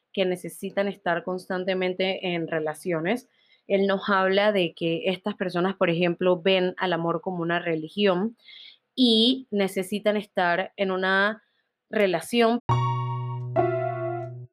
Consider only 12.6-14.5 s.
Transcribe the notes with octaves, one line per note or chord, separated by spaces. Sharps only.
B2 A#5 C#6
F4 F#4 E5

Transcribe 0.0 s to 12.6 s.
que necesitan estar constantemente en relaciones. Él nos habla de que estas personas, por ejemplo, ven al amor como una religión y necesitan estar en una relación